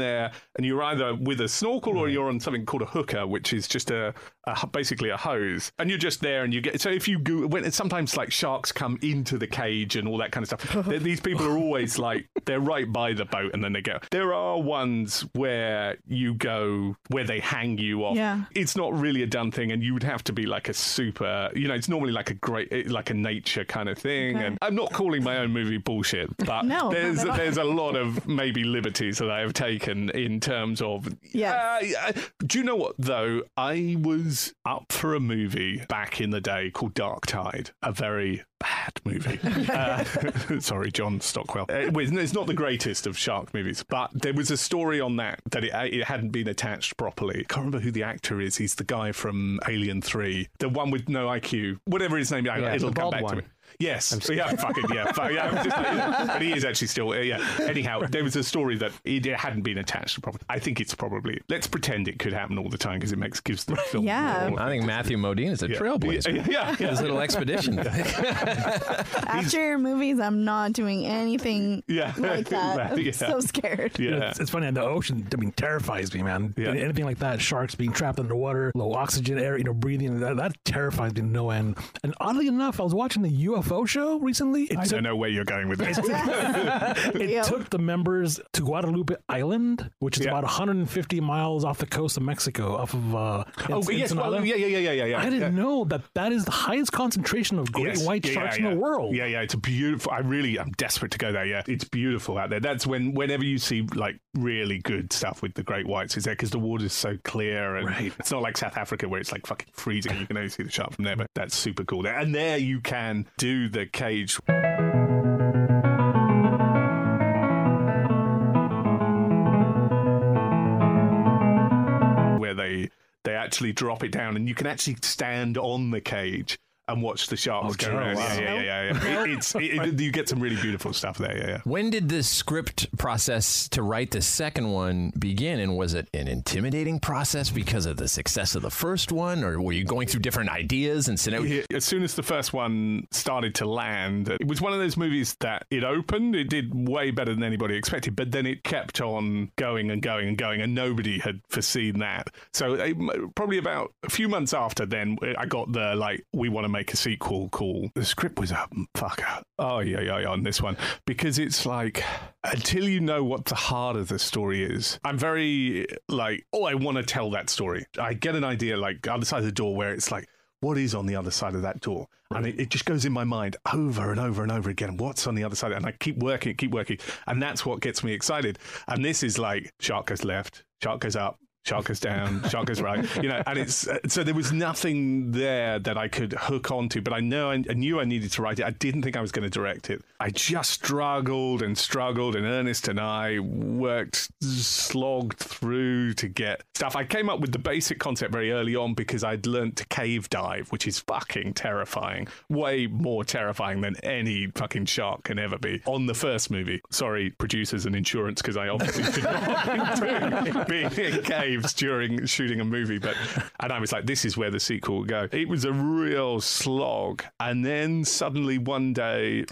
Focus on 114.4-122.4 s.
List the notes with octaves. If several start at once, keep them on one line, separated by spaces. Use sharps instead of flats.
E3 C#5
E3 E5
E3 G#4
B2
B2
B2
B2
B2
B2
B2 C#4
B2 B3
B2 A3
B2 G#3
B2 A3
B3
B2 A3
A2 C#4
E3
A2
A2 D#4
A2
C#4
E3
B2 B3
B2
A3
B2
B3
B2 A3
B2
B2
E3 B3
A2 A3
A2 G#3
A2 G#3
A2
E3
B2 A3
G#3
B2 A3
B2
B2 B3
B2
B2
A2 A3
E3
A2
E3 G#3
A2
A2
B2 A3
B2 G#3
B2 A3
B2 B3
B2 C#4
B2 A3
E3 G#3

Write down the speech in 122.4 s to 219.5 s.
where they they actually drop it down and you can actually stand on the cage. And watch the sharks go Oh, around. wow. Yeah, yeah, yeah, yeah. yeah. It- it's it, you get some really beautiful stuff there. Yeah, yeah. When did the script process to write the second one begin? And was it an intimidating process because of the success of the first one? Or were you going through different ideas and scenario? Yeah, As soon as the first one started to land, it was one of those movies that it opened, it did way better than anybody expected, but then it kept on going and going and going, and nobody had foreseen that. So uh, probably about a few months after then, I got the like, we want to make a sequel call. The script was a fucker. Oh, yeah, yeah, yeah, on this one. Because it's like, until you know what the heart of the story is, I'm very like, oh, I want to tell that story. I get an idea like other side of the door where it's like, what is on the other side of that door? And it, it just goes in my mind over and over and over again. What's on the other side? And I keep working, keep working. And that's what gets me excited. And this is like shark goes left, shark goes up, shark goes down, shark goes right. You know, and it's so there was nothing there that I could hook onto. But I know I, I knew I needed to write it. I didn't think I was going to direct it. I just struggled and struggled. And Ernest and I worked, slogged through to get stuff. I came up with the basic concept very early on because I'd learned to cave dive, which is fucking terrifying. Way more terrifying than any fucking shark can ever be. On the first movie. Sorry, producers and insurance, because I obviously could not do being in caves during shooting a movie. But and I was like, this is where the sequel will go. It was a real slog. And then suddenly one day